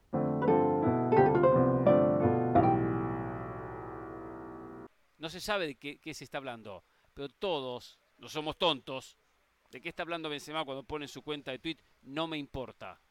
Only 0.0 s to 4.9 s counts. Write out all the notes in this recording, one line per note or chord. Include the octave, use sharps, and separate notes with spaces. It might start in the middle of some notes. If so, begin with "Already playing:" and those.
F2 D3 A3 C4
B4
G2 D3 F3 C4 F4 A4
B2 B3 E4
A4
D2 C3 G3 C4 F4 G4
A4
F4
C5
C2 C3 F3 B3
G2 D3 F3 A3 C4 D5
B2 B3 F4 A4
B1 A2 E3 G3 F5
G5